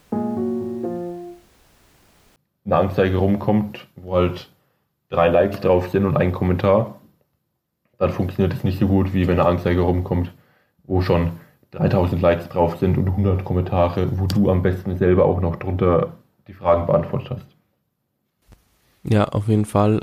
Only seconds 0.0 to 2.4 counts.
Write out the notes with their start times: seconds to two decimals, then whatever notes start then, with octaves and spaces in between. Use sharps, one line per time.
0.12 A#2 G#3 G#4
0.36 A#2 F#3 F#4
0.61 A#2
0.83 F3 F4